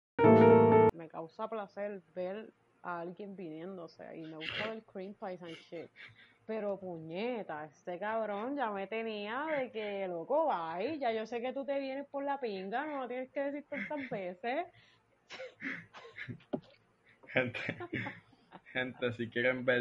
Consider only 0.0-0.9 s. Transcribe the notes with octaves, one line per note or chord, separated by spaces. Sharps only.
A#4
A2 E3 G3 A#3 A4
A#4
A4
A4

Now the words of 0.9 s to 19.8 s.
me causa placer ver a alguien viniéndose y me gusta ver cream pies and shit. Pero puñeta, este cabrón ya me tenía de que loco, bye, ya yo sé que tú te vienes por la pinga, no lo tienes que decir tantas veces. Gente, gente, si quieren ver